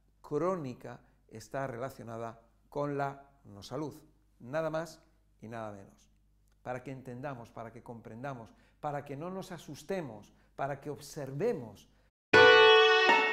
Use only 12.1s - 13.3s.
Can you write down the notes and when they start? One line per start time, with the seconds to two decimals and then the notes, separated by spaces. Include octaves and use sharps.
12.34 F#4 A4 B4 A5 D6
13.09 A4 A#5